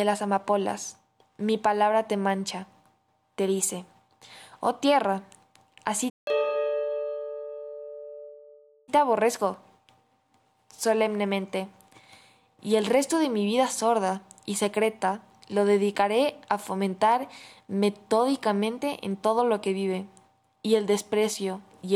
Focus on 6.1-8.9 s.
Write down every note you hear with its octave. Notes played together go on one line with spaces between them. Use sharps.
A4 D5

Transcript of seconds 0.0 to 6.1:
las amapolas, mi palabra te mancha, te dice. Oh tierra, así